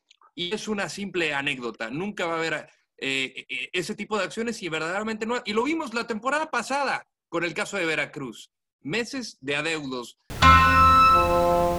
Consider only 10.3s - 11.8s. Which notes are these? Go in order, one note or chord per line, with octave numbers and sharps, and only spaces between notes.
E2 C4 E6 F#6
F3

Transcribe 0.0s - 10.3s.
y es una simple anécdota. Nunca va a haber eh, eh, ese tipo de acciones y verdaderamente no. Y lo vimos la temporada pasada con el caso de Veracruz. Meses de adeudos.